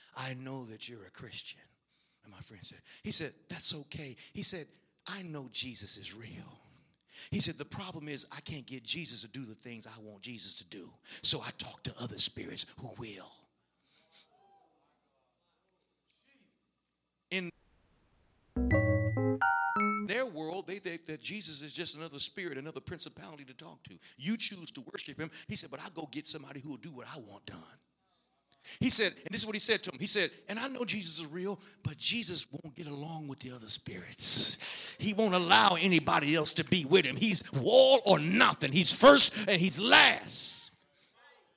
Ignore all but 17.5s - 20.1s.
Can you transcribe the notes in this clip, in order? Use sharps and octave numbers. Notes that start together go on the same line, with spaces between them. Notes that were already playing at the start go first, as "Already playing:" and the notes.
C2 B3
F#2 A2 D#4 C#5 B6
C4 G#4
G5 A#5 F6 F#6
G#3 E6 C#7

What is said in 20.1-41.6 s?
their world, they think that Jesus is just another spirit, another principality to talk to. You choose to worship him. He said, But I'll go get somebody who will do what I want done. He said, and this is what he said to him. He said, and I know Jesus is real, but Jesus won't get along with the other spirits. He won't allow anybody else to be with him. He's all or nothing. He's first and he's last.